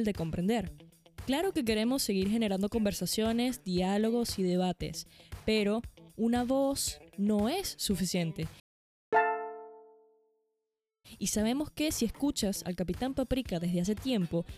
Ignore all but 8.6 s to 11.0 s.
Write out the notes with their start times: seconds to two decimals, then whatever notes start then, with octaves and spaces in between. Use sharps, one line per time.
9.13 A4 F5 A5